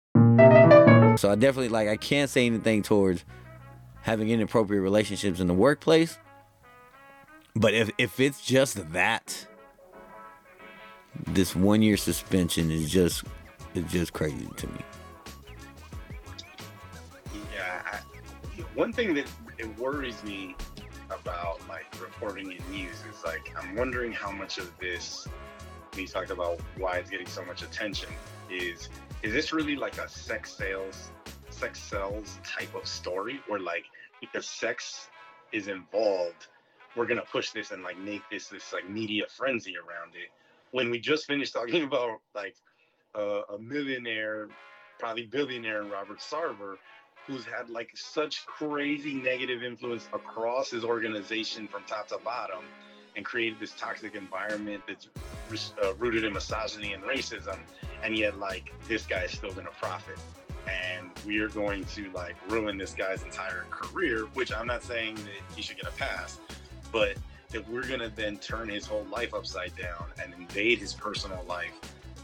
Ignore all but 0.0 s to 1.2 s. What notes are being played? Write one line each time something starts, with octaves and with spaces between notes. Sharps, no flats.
A#2
C3 E5
D#5
E5
E3
D5
A#2 C#5
A4